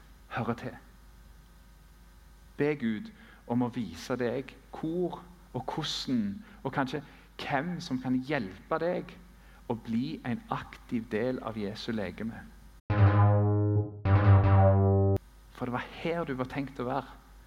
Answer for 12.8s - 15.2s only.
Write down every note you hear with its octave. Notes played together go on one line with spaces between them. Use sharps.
G#2
G2
G#2
G2
G#2
G2
G2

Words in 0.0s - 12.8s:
hører til. Be Gud om å vise deg hvor og hvordan, og kanskje hvem som kan hjelpe deg å bli en aktiv del av Jesu legeme.